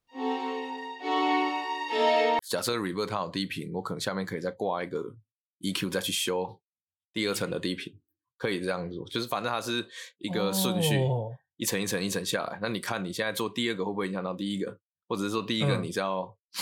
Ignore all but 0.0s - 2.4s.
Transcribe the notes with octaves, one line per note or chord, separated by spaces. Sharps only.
C4 F#4 A4 A#5
D4 F#4 A4 A#5
A#3 D#4 A4